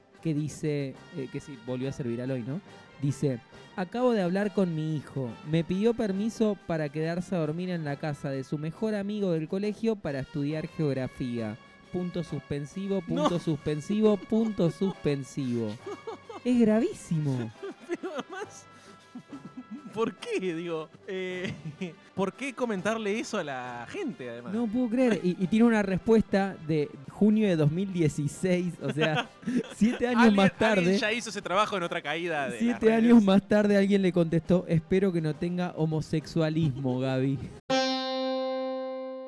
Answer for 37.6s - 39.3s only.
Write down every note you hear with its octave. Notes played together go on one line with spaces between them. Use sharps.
C4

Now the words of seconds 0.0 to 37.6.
que dice, eh, que sí, volvió a ser viral hoy, ¿no? Dice, acabo de hablar con mi hijo, me pidió permiso para quedarse a dormir en la casa de su mejor amigo del colegio para estudiar geografía. Punto suspensivo, punto No. suspensivo, punto suspensivo. Es gravísimo. Pero además, ¿por qué? Digo, eh, ¿por qué comentarle eso a la gente además? No puedo creer. Y, y tiene una respuesta de junio de 2016, o sea, siete años Alguien- más alguien tarde. ya hizo ese trabajo en otra caída de Siete redes. años más tarde alguien le contestó, espero que no tenga homosexualismo, Gaby.